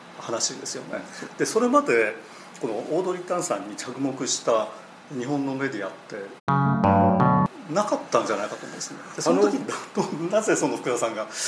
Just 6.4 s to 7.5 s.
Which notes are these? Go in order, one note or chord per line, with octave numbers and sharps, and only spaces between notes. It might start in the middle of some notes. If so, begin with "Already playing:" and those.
C#3 F#3
A3
G2 F#3
F#3
B2 D3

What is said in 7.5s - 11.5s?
なかったんじゃないかと思うんですね。でその時なぜその福田さんが